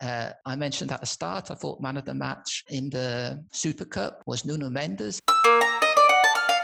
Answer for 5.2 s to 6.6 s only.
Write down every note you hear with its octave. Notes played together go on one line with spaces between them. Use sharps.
E6
A#3
A#5
D#5
D5
F#5
A5
F6
F5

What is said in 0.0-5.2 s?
Uh, I mentioned at the start, I thought man of the match in the Super Cup was Nuno Mendes.